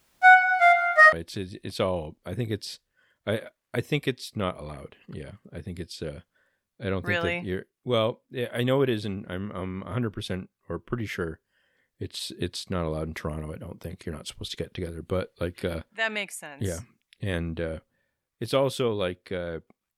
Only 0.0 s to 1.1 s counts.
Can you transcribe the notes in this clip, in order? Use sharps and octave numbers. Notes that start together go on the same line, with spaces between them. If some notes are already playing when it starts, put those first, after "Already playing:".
F#5
F5
D#5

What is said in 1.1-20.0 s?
It's it's, it's all. I think it's. I I think it's not allowed. Yeah. I think it's. Uh. I don't think Really? that you're. Well, yeah, I know it isn't. I'm I'm 100 percent or pretty sure. It's it's not allowed in Toronto. I don't think you're not supposed to get together. But like. uh that makes sense Yeah. And uh, it's also like uh,